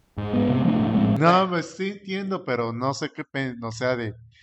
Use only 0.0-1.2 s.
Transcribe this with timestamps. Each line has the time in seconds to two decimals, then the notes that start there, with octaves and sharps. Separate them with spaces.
0.18 G#2
0.33 G#3 B3
0.48 C3
0.64 F3 A3 D4
0.79 A2
0.94 G#3 C4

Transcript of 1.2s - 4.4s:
No, pues sí entiendo, pero no sé qué, pen- o sea, de,